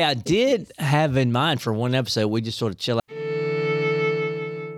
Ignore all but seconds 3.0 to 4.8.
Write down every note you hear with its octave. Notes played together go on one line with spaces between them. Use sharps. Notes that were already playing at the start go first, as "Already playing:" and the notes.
D3 E3 A4